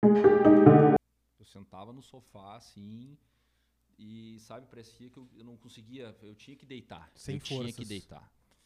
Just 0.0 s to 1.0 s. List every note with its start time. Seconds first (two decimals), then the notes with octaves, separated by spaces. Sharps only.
0.03 G#3
0.24 G4
0.45 D#4
0.66 D3